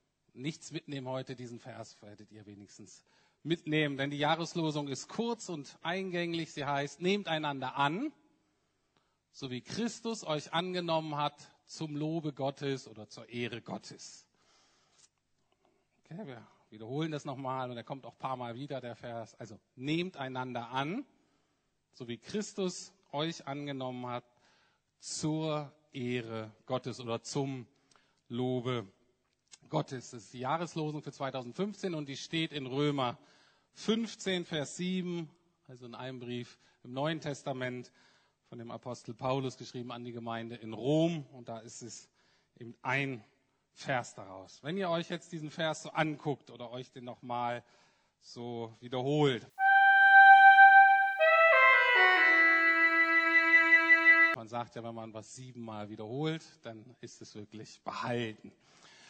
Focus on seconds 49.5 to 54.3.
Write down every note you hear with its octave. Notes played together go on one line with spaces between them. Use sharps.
G5
E5
C5
B4
F#4
E4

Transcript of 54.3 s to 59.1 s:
Man sagt ja, wenn man was siebenmal wiederholt, dann ist es wirklich behalten.